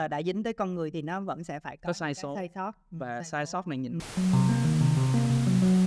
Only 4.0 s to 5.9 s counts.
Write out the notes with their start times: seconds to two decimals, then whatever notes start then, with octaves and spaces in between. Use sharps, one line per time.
4.17 F#3
4.33 C3
4.49 A#3
4.65 D#3
4.81 C3
4.97 C3
5.14 A#3
5.30 C3
5.47 F#3
5.62 F#3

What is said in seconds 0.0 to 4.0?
là đã dính tới con người thì nó vẫn sẽ phải có Có sai sót. sai sót và sai size sót này nhìn Ừm.